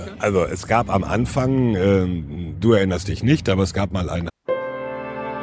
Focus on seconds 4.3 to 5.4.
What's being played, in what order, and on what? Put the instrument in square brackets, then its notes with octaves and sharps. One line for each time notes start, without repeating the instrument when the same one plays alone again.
[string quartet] D2 C3 A3 D4 A4 [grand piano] C5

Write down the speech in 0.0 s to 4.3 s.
Also, Jahren? also es gab am Anfang, ähm, du erinnerst dich nicht, aber es gab mal einen